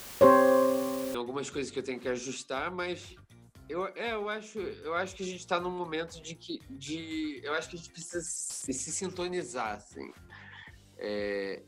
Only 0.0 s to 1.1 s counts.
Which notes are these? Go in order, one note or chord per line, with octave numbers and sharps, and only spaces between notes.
C4 G4 C5 C#5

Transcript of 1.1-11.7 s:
algumas coisas que eu tenho que ajustar, mas eu, é, eu, acho, eu acho que a gente está num momento de que. De, eu acho que a gente precisa se, se sintonizar, assim. É,